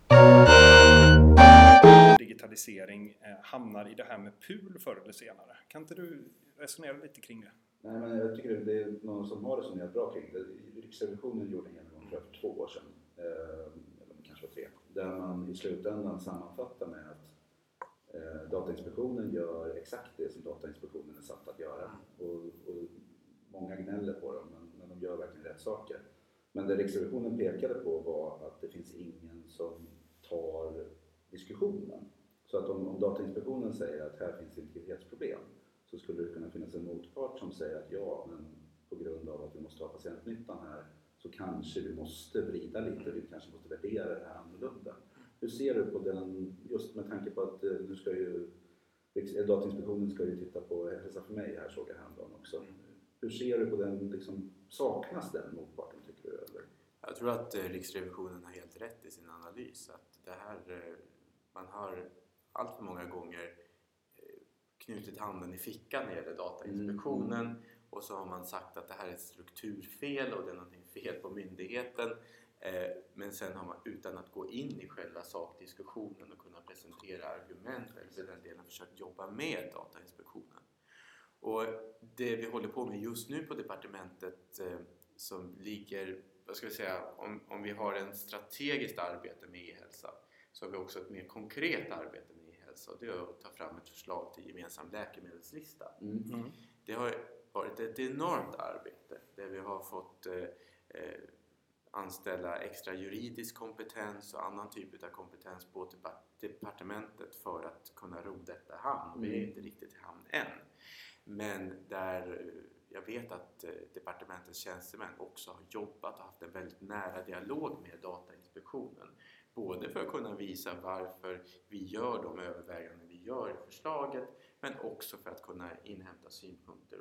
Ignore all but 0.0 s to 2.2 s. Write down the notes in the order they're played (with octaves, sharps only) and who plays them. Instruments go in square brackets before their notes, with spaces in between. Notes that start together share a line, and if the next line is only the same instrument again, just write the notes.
[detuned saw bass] B2 [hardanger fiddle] C#5 [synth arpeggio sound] D5 A#5 F6
[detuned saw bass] D#2 [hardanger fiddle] A#4 C5 [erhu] F#6
[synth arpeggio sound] A#4
[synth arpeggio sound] A#3 C4 C#5 [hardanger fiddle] D5 [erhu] G5
[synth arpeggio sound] E3 A3 G#4 [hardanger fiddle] D#4 [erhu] G5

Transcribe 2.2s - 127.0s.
digitalisering eh, hamnar i det här med PUL förr eller senare. Kan inte du resonera lite kring det? Nej, men jag tycker det är någon som har resonerat bra kring det. Riksrevisionen gjorde en genomgång för två år sedan, eh, eller kanske var tre, där man i slutändan sammanfattar med att eh, Datainspektionen gör exakt det som Datainspektionen är satt att göra. Och, och många gnäller på dem, men, men de gör verkligen rätt saker. Men det Riksrevisionen pekade på var att det finns ingen som tar diskussionen. Så att om, om Datainspektionen säger att här finns integritetsproblem så skulle det kunna finnas en motpart som säger att ja, men på grund av att vi måste ha patientnyttan här så kanske vi måste vrida lite, vi kanske måste värdera det här annorlunda. Hur ser du på den, just med tanke på att eh, nu ska ju eh, Datainspektionen ska ju titta på Hälsa för mig här såg jag häromdagen också. Hur ser du på den, liksom, saknas den motparten tycker du? Eller? Jag tror att eh, Riksrevisionen har helt rätt i sin analys att det här man har allt för många gånger eh, knutit handen i fickan när det gäller Datainspektionen mm. och så har man sagt att det här är ett strukturfel och det är någonting fel på myndigheten eh, men sen har man utan att gå in i själva sakdiskussionen och kunna presentera argument eller för den delen försökt jobba med Datainspektionen. Och det vi håller på med just nu på departementet eh, som ligger, vad ska vi säga, om, om vi har en strategiskt arbete med e-hälsa så har vi också ett mer konkret arbete med e-hälsa och det är att ta fram ett förslag till gemensam läkemedelslista. Mm. Det har varit ett enormt arbete där vi har fått eh, eh, anställa extra juridisk kompetens och annan typ av kompetens på departementet för att kunna ro detta i hamn. Mm. Vi är mm. inte riktigt i hamn än. Men där eh, jag vet att eh, departementets tjänstemän också har jobbat och haft en väldigt nära dialog med Datainspektionen Både för att kunna visa varför vi gör de överväganden vi gör i förslaget men också för att kunna inhämta synpunkter